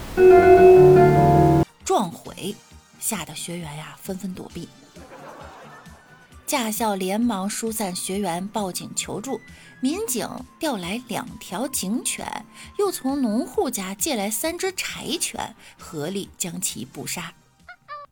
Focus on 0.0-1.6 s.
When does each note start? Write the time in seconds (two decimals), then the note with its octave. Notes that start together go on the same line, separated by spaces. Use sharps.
0.17 A#3 F#4
0.30 F4
0.37 F#2
0.42 F#4
0.56 F#3 F#4
0.76 D3
0.95 A3 F4
1.15 E2
1.35 F#3